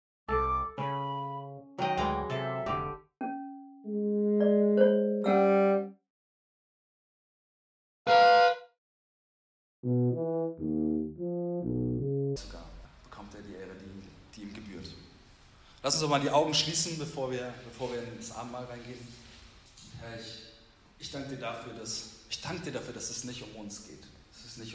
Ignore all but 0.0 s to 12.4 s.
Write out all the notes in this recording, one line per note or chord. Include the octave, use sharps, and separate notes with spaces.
C2 A4 D6
C#3 C#4 B5
D#3 F#3 D#5 G5
D2 E3 G#3
C3 A4 E5
F1 D3 G4
C#4
G#3
D5
C5 C#5
G3 C#4 F#5 E6
B4 F5 A#5
B2
E3
D#2
F3
B1
C#3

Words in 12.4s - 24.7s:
sogar, bekommt er die Ehre, die, die ihm gebührt. Lass uns doch mal die Augen schließen, bevor wir, bevor wir in das Abendmahl reingehen. Herr, ich, ich danke dir dafür, dass ich danke dir dafür, dass es nicht um uns geht, es nicht